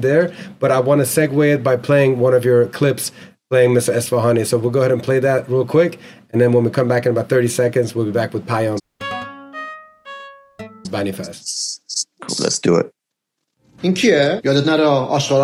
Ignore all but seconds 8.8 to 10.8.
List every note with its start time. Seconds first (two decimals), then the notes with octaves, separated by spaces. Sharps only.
9.01 C#4 C#5
9.11 B3
9.22 C#4
9.54 D#5
10.06 C#5
10.59 A3